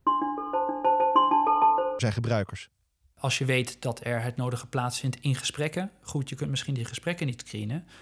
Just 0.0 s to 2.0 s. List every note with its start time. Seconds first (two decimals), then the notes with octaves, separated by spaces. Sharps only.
0.07 D4 C6
0.22 D4
0.38 A4
0.53 C5 A5
0.69 D4
0.85 C5 A5
1.00 C5 A5
1.16 D4 C6
1.31 D4 A5
1.47 A4 A5
1.62 A4 A5
1.78 C5